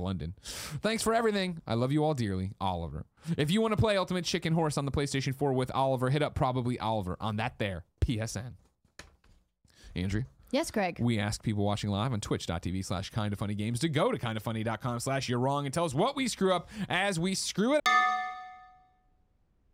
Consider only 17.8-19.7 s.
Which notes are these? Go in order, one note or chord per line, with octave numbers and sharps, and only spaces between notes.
F#5 D6 D#6 A6 C7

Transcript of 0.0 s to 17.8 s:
London. Thanks for everything. I love you all dearly, Oliver. If you want to play Ultimate Chicken Horse on the PlayStation 4 with Oliver, hit up probably Oliver on that there PSN. Andrew? Yes, Greg. We ask people watching live on twitch.tv slash kind of funny games to go to kindoffunny.com slash you're wrong and tell us what we screw up as we screw it